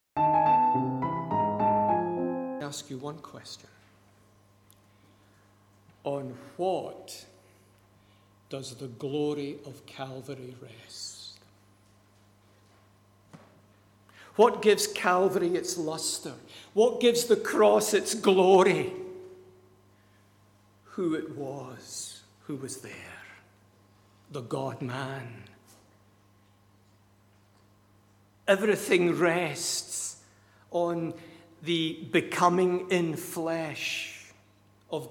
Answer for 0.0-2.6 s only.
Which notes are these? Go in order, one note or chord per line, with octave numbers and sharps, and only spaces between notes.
D#3 A5
G#5
B3 A5
C3
E3 B5
G#2 A#5
G#2 A5
F3 G#5
C4